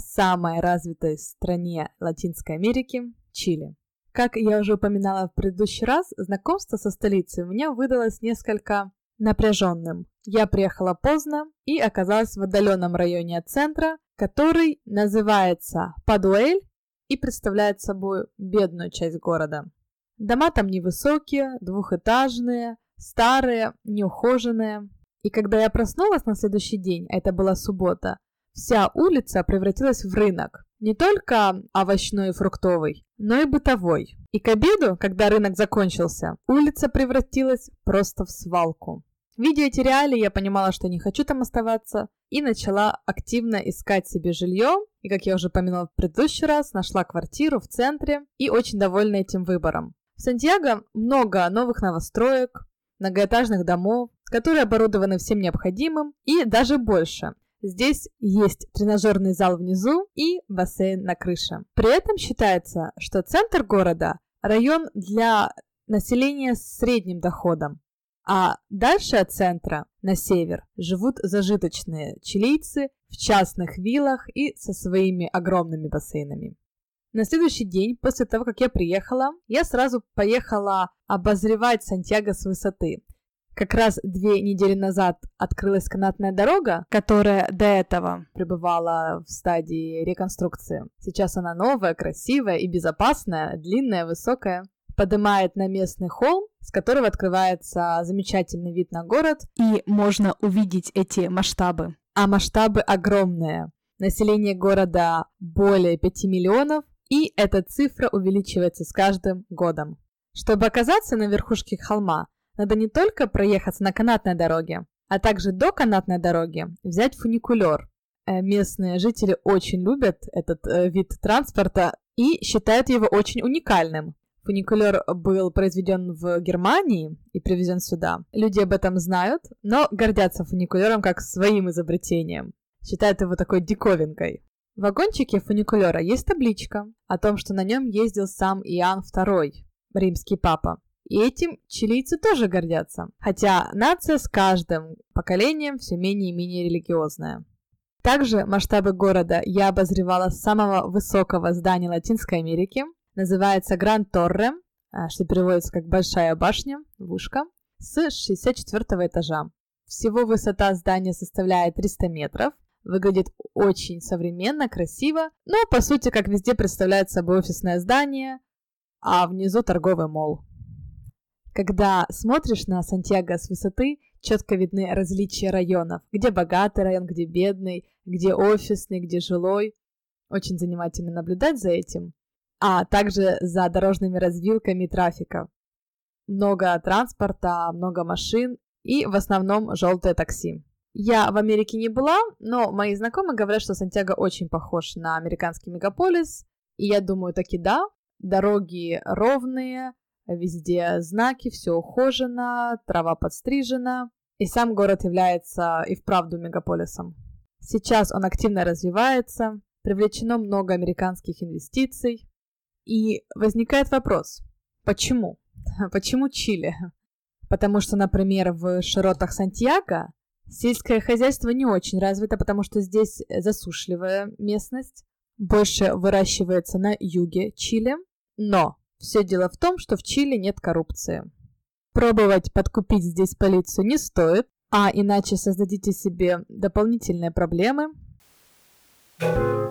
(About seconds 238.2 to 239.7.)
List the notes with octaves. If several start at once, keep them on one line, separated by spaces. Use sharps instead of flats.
C2 B2 E3 B4
A2 C#3 C4 F4 G#4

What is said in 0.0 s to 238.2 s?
самой развитой стране Латинской Америки– Чили. Как я уже упоминала в предыдущий раз, знакомство со столицей у меня выдалось несколько напряженным. Я приехала поздно и оказалась в отдаленном районе от центра, который называется Падуэль и представляет собой бедную часть города. Дома там невысокие, двухэтажные– старые, неухоженные. И когда я проснулась на следующий день, а это была суббота, вся улица превратилась в рынок. Не только овощной и фруктовый, но и бытовой. И к обеду, когда рынок закончился, улица превратилась просто в свалку. Видя эти реалии, я понимала, что не хочу там оставаться, и начала активно искать себе жилье. И, как я уже упомянула в предыдущий раз, нашла квартиру в центре и очень довольна этим выбором. В Сантьяго много новых новостроек, многоэтажных домов, которые оборудованы всем необходимым и даже больше. Здесь есть тренажерный зал внизу и бассейн на крыше. При этом считается, что центр города– район для населения с средним доходом, а дальше от центра, на север, живут зажиточные чилийцы в частных виллах и со своими огромными бассейнами. На следующий день, после того, как я приехала, я сразу поехала обозревать Сантьяго с высоты. Как раз две недели назад открылась канатная дорога, которая до этого пребывала в стадии реконструкции. Сейчас она новая, красивая и безопасная, длинная, высокая. Поднимает на местный холм, с которого открывается замечательный вид на город, и можно увидеть эти масштабы. А масштабы огромные. Население города более 5 миллионов, и эта цифра увеличивается с каждым годом. Чтобы оказаться на верхушке холма, надо не только проехаться на канатной дороге, а также до канатной дороги взять фуникулер. Э, местные жители очень любят этот э, вид транспорта и считают его очень уникальным. Фуникулер был произведен в Германии и привезен сюда. Люди об этом знают, но гордятся фуникулером как своим изобретением. Считают его такой диковинкой. В вагончике фуникулера есть табличка о том, что на нем ездил сам Иоанн II, римский папа. И этим чилийцы тоже гордятся, хотя нация с каждым поколением все менее и менее религиозная. Также масштабы города я обозревала с самого высокого здания Латинской Америки. Называется Гранд Торре, а, что переводится как «большая башня», вышка, с 64 этажа. Всего высота здания составляет 300 метров– Выглядит очень современно, красиво, но по сути, как везде, представляет собой офисное здание, а внизу торговый мол. Когда смотришь на Сантьяго с высоты, четко видны различия районов, где богатый район, где бедный, где офисный, где жилой. Очень занимательно наблюдать за этим. А также за дорожными развилками трафика. Много транспорта, много машин и в основном желтое такси. Я в Америке не была, но мои знакомые говорят, что Сантьяго очень похож на американский мегаполис. И я думаю, таки да. Дороги ровные, везде знаки, все ухожено, трава подстрижена. И сам город является и вправду мегаполисом. Сейчас он активно развивается, привлечено много американских инвестиций. И возникает вопрос, почему? Почему Чили? Потому что, например, в широтах Сантьяго Сельское хозяйство не очень развито, потому что здесь засушливая местность. Больше выращивается на юге Чили. Но все дело в том, что в Чили нет коррупции. Пробовать подкупить здесь полицию не стоит, а иначе создадите себе дополнительные проблемы.